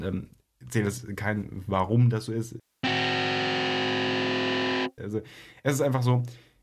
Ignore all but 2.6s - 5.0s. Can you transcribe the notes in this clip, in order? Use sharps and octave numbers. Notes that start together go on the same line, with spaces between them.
C4 F#4